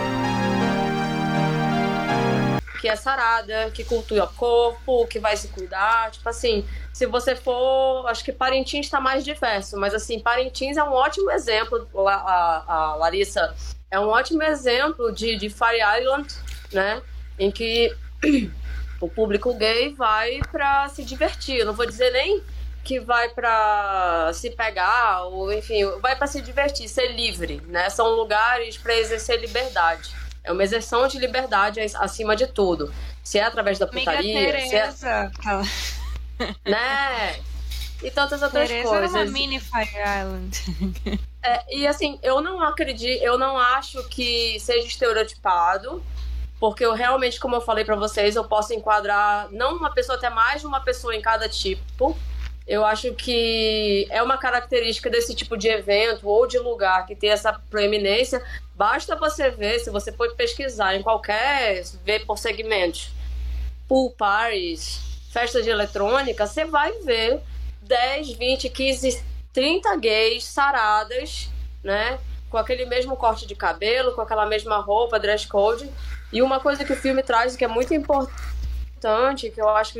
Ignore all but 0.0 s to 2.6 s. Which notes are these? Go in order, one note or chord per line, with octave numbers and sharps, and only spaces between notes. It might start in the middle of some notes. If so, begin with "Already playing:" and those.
Already playing: A#2 G3 C4 A#5
G#5
D#3 G3 A#3 G5
G5
D#3 G3 A#3 G5
F5
C3 D#3 G3 A#3 G#5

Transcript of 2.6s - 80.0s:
que é sarada, que cultua corpo, que vai se cuidar. Tipo assim, se você for. Acho que Parintins está mais diverso, mas assim, Parintins é um ótimo exemplo. A, a Larissa é um ótimo exemplo de, de Fire Island, né? Em que o público gay vai para se divertir. Eu não vou dizer nem que vai para se pegar ou enfim, vai para se divertir, ser livre, né? São lugares para exercer liberdade. É uma exerção de liberdade acima de tudo. Se é através da putaria, Tereza, se é... né? E tantas outras Tereza coisas. É uma mini Fire Island. É, e assim, eu não acredito, eu não acho que seja estereotipado, porque eu realmente, como eu falei para vocês, eu posso enquadrar não uma pessoa, até mais de uma pessoa em cada tipo. Eu acho que é uma característica desse tipo de evento ou de lugar que tem essa proeminência. Basta você ver, se você for pesquisar em qualquer, ver por segmentos, pool parties, festas de eletrônica, você vai ver 10, 20, 15, 30 gays saradas, né? Com aquele mesmo corte de cabelo, com aquela mesma roupa, dress code. E uma coisa que o filme traz que é muito importante, que eu acho que